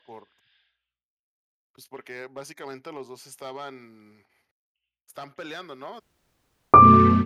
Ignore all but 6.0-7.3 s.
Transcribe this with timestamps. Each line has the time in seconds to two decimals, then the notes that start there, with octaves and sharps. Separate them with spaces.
6.74 F#2 B2 A3 D6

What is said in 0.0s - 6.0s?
por, pues porque básicamente los dos estaban, están peleando, ¿no?